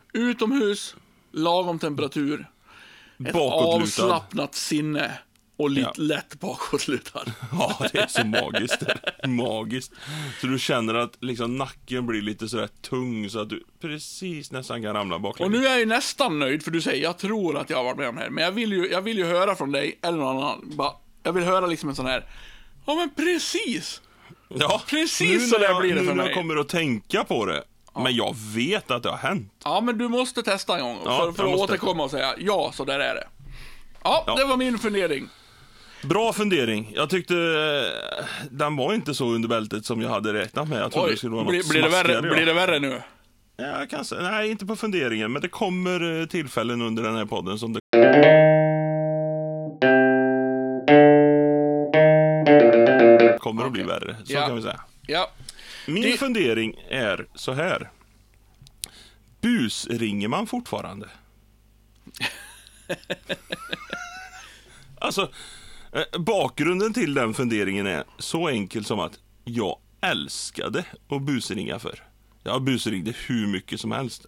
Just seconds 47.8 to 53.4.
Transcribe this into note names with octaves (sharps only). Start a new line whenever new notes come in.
A#2
C3
D3
D#3
C3
D3
D#3
D3
A#2
A#2
C3
A#2
A#2